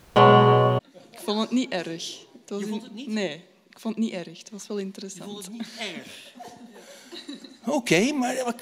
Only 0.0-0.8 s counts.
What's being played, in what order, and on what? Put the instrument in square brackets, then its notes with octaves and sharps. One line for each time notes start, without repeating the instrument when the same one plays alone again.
[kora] B2 F#3 G#3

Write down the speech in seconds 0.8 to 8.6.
Ik vond het niet erg. Het was Je vond het niet? Nee, ik vond het niet erg. Het was wel interessant. Je vond het niet erg? Oké, maar